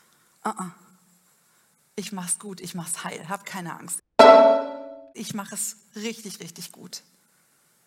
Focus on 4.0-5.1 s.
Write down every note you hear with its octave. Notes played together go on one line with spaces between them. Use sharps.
C#4 D4 E5